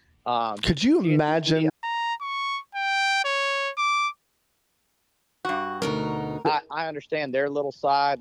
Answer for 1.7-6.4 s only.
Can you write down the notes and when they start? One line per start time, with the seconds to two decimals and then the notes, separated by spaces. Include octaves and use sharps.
1.84 A#5
2.21 C#6
2.75 G5
3.25 C#5
3.78 D6
5.45 G2 F#4
5.82 D2 B2 D#4 A#4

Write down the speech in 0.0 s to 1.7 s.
Um, Could you imagine?